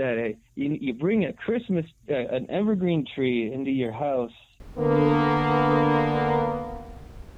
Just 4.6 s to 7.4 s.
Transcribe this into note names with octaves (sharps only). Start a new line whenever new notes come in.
D3 A#3 B3